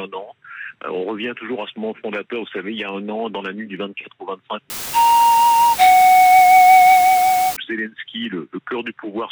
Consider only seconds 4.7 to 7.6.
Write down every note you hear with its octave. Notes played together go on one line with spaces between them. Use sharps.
A#5
F#5